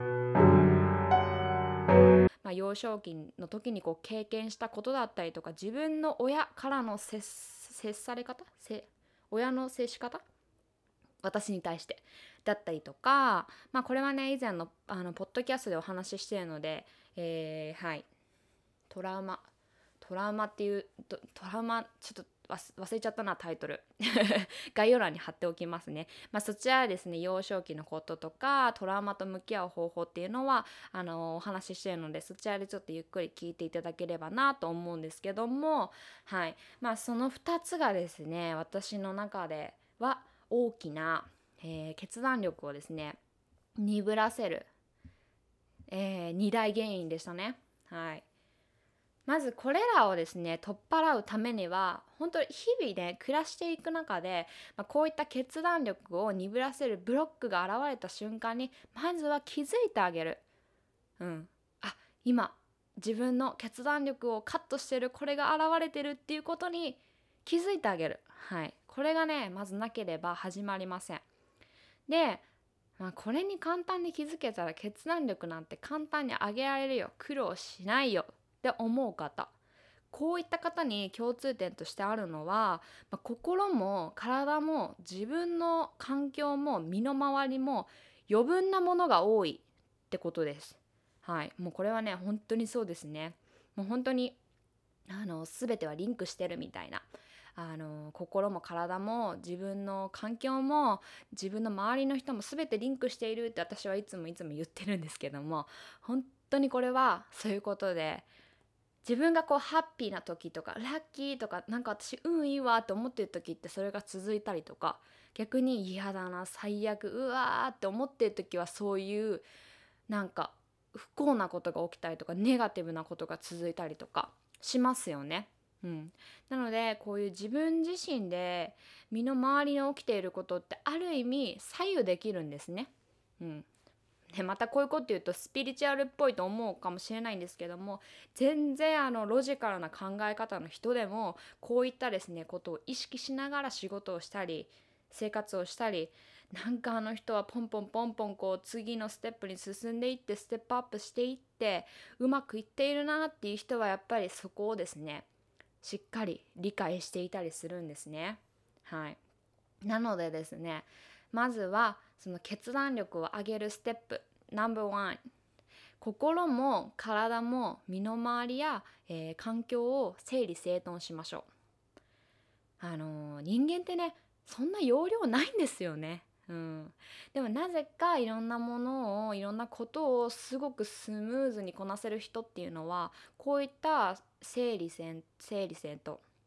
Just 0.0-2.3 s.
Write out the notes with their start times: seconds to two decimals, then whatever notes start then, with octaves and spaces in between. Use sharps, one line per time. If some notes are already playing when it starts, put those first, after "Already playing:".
Already playing: B2
0.35 F#2 D3 G3
1.11 F#5
1.88 F#2 F#3 B3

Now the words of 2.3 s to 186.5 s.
まあ、幼少期の時にこう経験したことだったりとか自分の親からの接され方？親の接し方？私に対して。だったりとか、まあ、これはね以前のあのポッドキャストでお話ししてるので、えー、はい。トラウマ。トラウマっていうトラウマちょっと忘れちゃったなタイトル。概要欄に貼っておきますね、まあ、そちらですね幼少期のこととかトラウマと向き合う方法っていうのはあのお話ししてるのでそちらでちょっとゆっくり聞いていただければなと思うんですけどもはい。まあその2つがですね私の中では大きな、えー、決断力をですね鈍らせる、えー、二大原因でしたね。はい。まずこれらをですね取っ払うためには本当に日々ね暮らしていく中で、まあ、こういった決断力を鈍らせるブロックが現れた瞬間にまずは気づいてあげる。うん。あ今自分の決断力をカットしてるこれが現れてるっていうことに気づいてあげる。はい。これがね、まずなければ始まりません。で、まあ、これに簡単に気づけたら決断力なんて簡単に上げられるよ。苦労しないよ。って思う方。こういった方に共通点としてあるのは、まあ、心も体も自分の環境も身の回りも余分なものが多いってことです。はい。もうこれはね、本当にそうですね。もう本当に、あの、全てはリンクしてるみたいな。あの心も体も自分の環境も自分の周りの人も全てリンクしているって私はいつもいつも言ってるんですけども本当にこれはそういうことで自分がこうハッピーな時とかラッキーとかなんか私運いいわって思ってる時ってそれが続いたりとか逆に嫌だな最悪うわーって思ってる時はそういうなんか不幸なことが起きたりとかネガティブなことが続いたりとかしますよね。うん、なのでこういう自分自身で身の回りに起きていることってある意味左右できるんですね。うん、でまたこういうこと言うとスピリチュアルっぽいと思うかもしれないんですけども全然あのロジカルな考え方の人でもこういったですねことを意識しながら仕事をしたり生活をしたりなんかあの人はポンポンポンポンこう次のステップに進んでいってステップアップしていってうまくいっているなっていう人はやっぱりそこをですねしっかり理解していたりするんですね。はい。なのでですね、まずはその決断力を上げるステップ、No.1。心も体も身の回りや、えー、環境を整理整頓しましょう。あのー、人間ってね、そんな容量ないんですよね。うん、でもなぜかいろんなものをいろんなことをすごくスムーズにこなせる人っていうのはこういった整理整整理整頓、